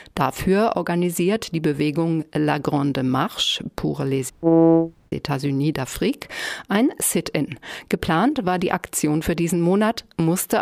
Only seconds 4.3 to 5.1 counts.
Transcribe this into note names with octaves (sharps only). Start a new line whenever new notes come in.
E3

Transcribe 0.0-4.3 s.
Dafür organisiert die Bewegung La Grande Marche pour les